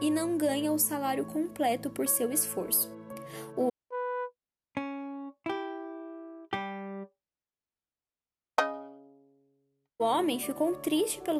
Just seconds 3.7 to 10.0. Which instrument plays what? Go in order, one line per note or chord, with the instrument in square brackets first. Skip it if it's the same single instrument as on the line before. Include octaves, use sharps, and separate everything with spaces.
[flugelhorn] B4
[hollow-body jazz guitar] C#4
E4 G4
G3 G4
[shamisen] C#3 D#5